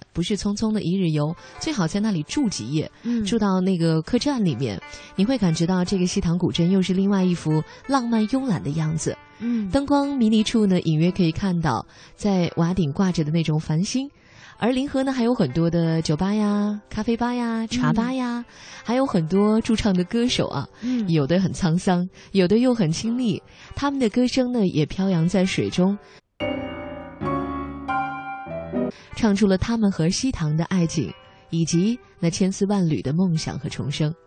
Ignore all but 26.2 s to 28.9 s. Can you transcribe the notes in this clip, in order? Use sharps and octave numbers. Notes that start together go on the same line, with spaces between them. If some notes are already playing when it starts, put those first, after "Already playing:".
A1 E2 C4 D4 C#7 F7
D2 C#4 F4 C#6
G5 C6 F6
E2 E5
G3 B3 D#5